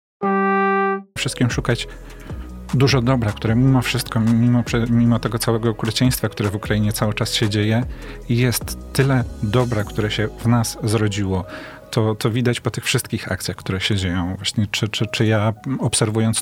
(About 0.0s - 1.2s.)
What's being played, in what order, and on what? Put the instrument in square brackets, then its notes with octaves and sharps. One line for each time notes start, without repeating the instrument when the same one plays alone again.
[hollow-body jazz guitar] G3 [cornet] G4